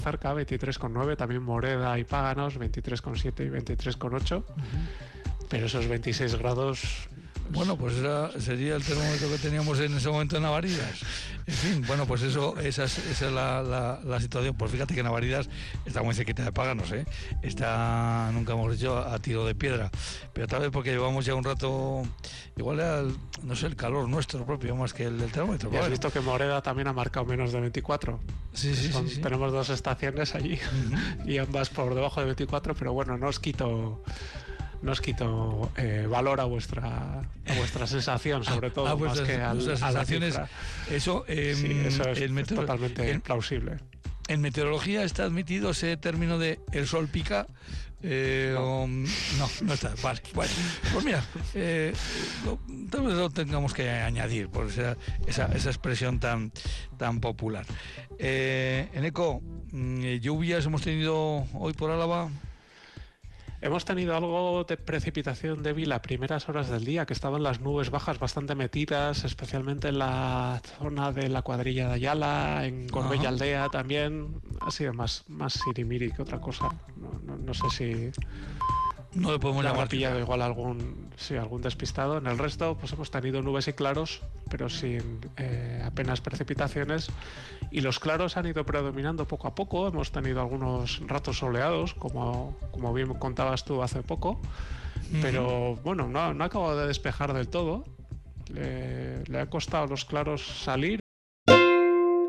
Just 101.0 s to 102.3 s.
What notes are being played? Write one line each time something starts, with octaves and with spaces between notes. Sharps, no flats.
F4 C5 F5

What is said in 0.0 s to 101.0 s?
cerca, 23,9. También Moreda y Páganos, 23,7 y 23,8. Pero esos 26 grados bueno, pues sería el termómetro que teníamos en ese momento en Navaridas. En fin, bueno, pues eso, esa es, la, situación. Pues fíjate que Navaridas está muy cerquita de Páganos, ¿eh? Está, nunca hemos dicho, a tiro de piedra. Pero tal vez porque llevamos ya un rato, igual era, no sé, el calor nuestro propio más que el del termómetro. Y has visto que Moreda también ha marcado menos de 24. Sí, sí, sí, Tenemos dos estaciones allí y ambas por debajo de 24, pero bueno, no os quito no os quito eh, valor a vuestra a vuestra sensación, sobre todo, ah, más que a sensaciones. Eso, em, eso es, totalmente plausible. En meteorología está admitido ese término de el sol pica. Eh, no. no. está. Vale, bueno, pues mira, eh, tal vez lo tengamos que añadir por esa, esa, esa expresión tan, tan popular. Eh, en eco, mm, lluvias hemos tenido hoy por Álava. Hemos tenido algo de precipitación débil a primeras horas del día, que estaban las nubes bajas bastante metidas, especialmente en la zona de la cuadrilla de Ayala, en Corbella Aldea también. Ha sido más, más sirimiri que otra cosa. no sé si no le podemos llamar pillado igual algún, sí, algún despistado. En el resto, pues hemos tenido nubes y claros, pero sin eh, apenas precipitaciones. Y los claros han ido predominando poco a poco. Hemos tenido algunos ratos soleados, como, como bien contabas tú hace poco. Pero bueno, no, no ha acabado de despejar del todo. Le, le, ha costado a los claros salir